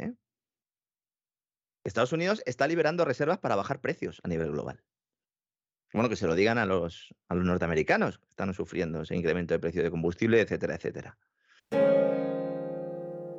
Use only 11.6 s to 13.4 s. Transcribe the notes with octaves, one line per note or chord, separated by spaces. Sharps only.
D#3 F3 G#3 C#4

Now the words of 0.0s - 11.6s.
¿eh? Estados Unidos está liberando reservas para bajar precios a nivel global bueno, que se lo digan a los, a los norteamericanos que están sufriendo ese incremento de precio de combustible, etcétera, etcétera.